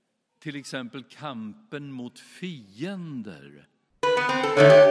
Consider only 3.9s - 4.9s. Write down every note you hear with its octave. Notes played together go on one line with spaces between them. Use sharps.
B4
B3
C4
A4
D3 D#3 A3 C#5
G4